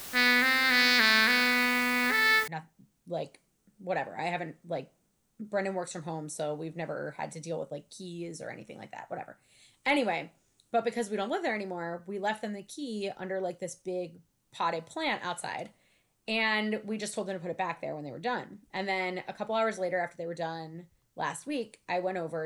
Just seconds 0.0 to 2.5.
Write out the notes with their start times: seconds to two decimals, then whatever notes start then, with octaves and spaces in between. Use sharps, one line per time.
0.15 B3
0.42 C4
0.71 B3
1.00 A3
1.28 B3
2.12 A4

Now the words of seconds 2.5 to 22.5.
not like whatever. I haven't like Brendan works from home so we've never had to deal with like keys or anything like that. Whatever. Anyway, but because we don't live there anymore, we left them the key under like this big potted plant outside. And we just told them to put it back there when they were done. And then a couple hours later, after they were done last week, I went over